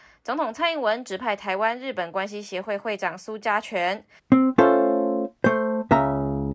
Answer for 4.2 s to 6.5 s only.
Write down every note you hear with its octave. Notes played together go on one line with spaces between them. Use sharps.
C4
A3 C#4 F4 A4 C5
A3 C5
C#2 C#3 E5 A#5